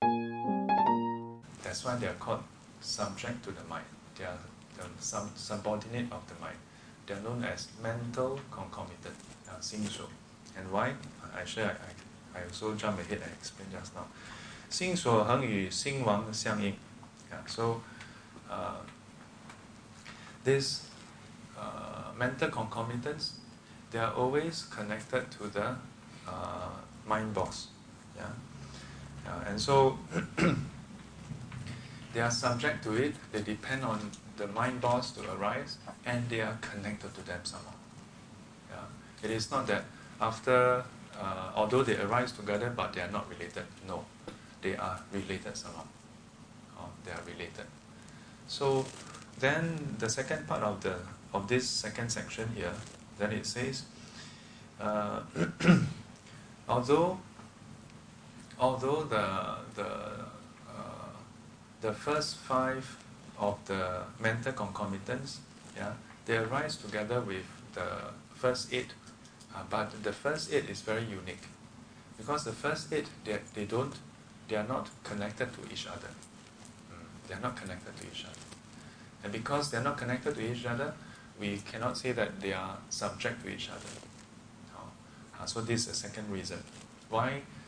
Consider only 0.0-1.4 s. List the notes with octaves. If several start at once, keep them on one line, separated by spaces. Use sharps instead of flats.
A#2 G#5
G3 C4
G#5
A5
A#2 A#5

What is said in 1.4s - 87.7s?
that's why they are called subject to the mind. They are some subordinate of the mind. They are known as mental concomitant, uh, And why? Actually, I, I, I also jump ahead and explain just now. 心所恒与心王相应. Yeah, so uh, this uh, mental concomitants, they are always connected to the uh, mind boss. Yeah? Uh, and so they are subject to it, they depend on the mind boss to arise, and they are connected to them somehow. Yeah. It is not that after, uh, although they arise together, but they are not related. No, they are related somehow. Oh, they are related. So then the second part of the of this second section here, then it says, uh, although although the the uh, the first five of the mental concomitants, yeah, they arise together with the first eight, uh, but the first eight is very unique. Because the first eight they, they don't they are not connected to each other. Mm, they are not connected to each other, and because they are not connected to each other, we cannot say that they are subject to each other. Uh, so this is the second reason why